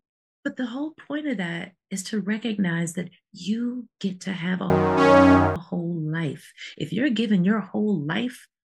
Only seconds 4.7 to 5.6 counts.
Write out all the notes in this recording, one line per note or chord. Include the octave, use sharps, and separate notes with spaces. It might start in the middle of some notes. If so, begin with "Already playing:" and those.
Already playing: F#2 D#3
C#4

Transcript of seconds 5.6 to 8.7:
whole life. If you're giving your whole life